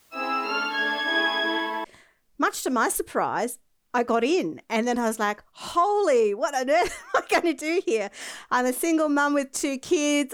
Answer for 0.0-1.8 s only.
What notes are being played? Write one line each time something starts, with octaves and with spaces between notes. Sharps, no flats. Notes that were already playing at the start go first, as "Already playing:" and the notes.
C4 E4 G#4 E6
A3 D4 A4 F6
A3 D4 A4 G#6
A3 E4 G#4
A3 E4 A4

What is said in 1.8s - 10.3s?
much to my surprise, I got in. And then I was like, holy, what on earth am I going to do here? I'm a single mum with two kids.